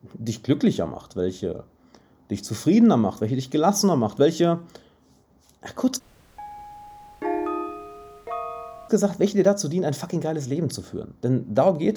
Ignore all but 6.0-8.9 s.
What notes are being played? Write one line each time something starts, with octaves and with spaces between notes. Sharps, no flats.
G#5
D#4 F4 G#4 F5 A5
D#6
A#4 E5 F5 C#6 D#6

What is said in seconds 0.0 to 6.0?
dich glücklicher macht, welche dich zufriedener macht, welche dich gelassener macht, welche kurz